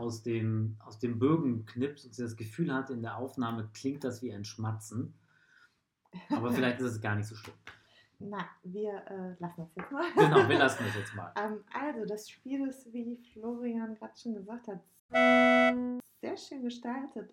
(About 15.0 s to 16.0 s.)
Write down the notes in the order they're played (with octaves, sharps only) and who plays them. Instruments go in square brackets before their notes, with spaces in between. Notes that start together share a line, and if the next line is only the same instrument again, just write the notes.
[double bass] B3 [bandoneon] E5 F#5